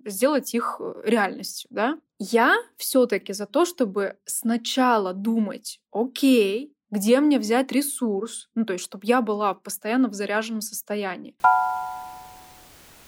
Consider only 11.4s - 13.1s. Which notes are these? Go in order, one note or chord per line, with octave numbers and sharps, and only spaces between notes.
F#5 A5 B5 F6